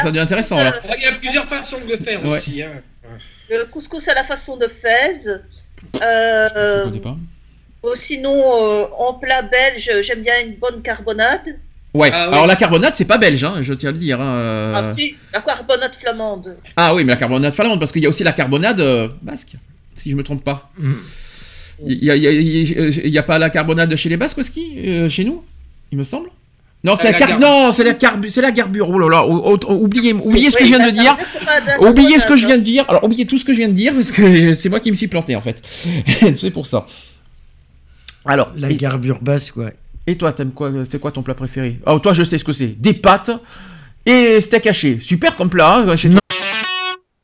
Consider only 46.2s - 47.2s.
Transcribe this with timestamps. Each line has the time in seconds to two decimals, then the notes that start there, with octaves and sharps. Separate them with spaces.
46.31 F#3
46.42 G3
46.53 A3
46.64 F#4